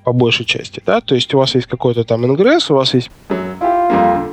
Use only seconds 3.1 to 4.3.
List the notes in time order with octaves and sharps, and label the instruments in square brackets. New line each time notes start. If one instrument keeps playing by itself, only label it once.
[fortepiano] F#2 F#3
[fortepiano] E4 G4 [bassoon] F4
[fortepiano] F2 G3 A#3
D3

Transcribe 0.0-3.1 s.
по большей части. Да? То есть у вас есть какой-то там ингресс, у вас есть